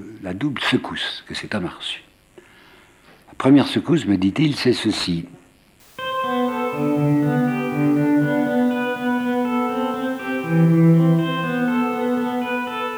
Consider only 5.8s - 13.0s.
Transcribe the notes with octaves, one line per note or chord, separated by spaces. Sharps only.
C5
B3
A4
D3
D3
B3
G4
D3
D4
B3
B3
B4
B3
B3
A4
C4
C4
G4
E3
E3
C4
C5
B3
A4
B3
B3
B4
A4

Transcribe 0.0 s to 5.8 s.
la double secousse que cet homme a reçue. La première secousse, me dit-il, c'est ceci.